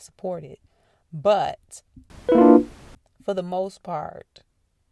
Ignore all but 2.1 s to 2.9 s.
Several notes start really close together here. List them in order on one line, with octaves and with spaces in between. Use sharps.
B4 E4 A#3 F4 D4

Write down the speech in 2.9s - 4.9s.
for the most part,